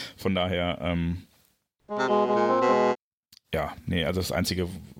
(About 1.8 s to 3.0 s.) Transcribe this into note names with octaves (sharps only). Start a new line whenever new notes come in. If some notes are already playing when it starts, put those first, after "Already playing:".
G#3
C3
B2 G#3
G#3
A#2
C4
B2
G#3